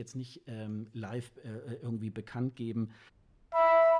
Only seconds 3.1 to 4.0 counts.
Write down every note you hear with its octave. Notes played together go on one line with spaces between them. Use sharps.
E5 B5